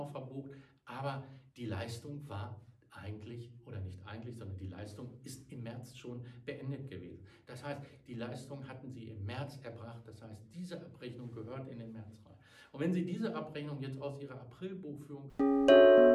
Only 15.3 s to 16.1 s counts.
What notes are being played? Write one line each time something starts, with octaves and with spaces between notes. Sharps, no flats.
C#4 G#4
D4 F#4 A4 C#5 E5
B3